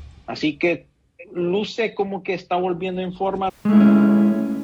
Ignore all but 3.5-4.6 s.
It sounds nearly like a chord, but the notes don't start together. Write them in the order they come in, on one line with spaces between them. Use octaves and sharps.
G#3 A3 E4 D#4 C#4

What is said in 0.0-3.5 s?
Así que luce como que está volviendo en forma.